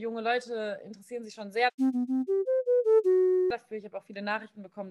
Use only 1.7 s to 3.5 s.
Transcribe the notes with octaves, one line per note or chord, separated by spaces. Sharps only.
C4
B3
C4
G4
C5
B4
A4
F#4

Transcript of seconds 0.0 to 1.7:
junge Leute interessieren sich schon sehr